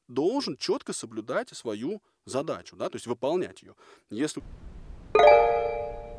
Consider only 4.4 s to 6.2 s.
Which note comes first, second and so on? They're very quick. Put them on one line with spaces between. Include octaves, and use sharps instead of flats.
A4 F5 D5 G#5 A#4